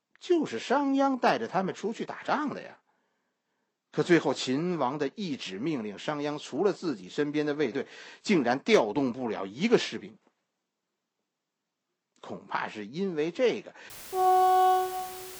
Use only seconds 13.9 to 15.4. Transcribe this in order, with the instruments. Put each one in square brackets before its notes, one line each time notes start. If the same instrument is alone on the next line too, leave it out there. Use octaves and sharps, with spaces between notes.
[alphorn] F#4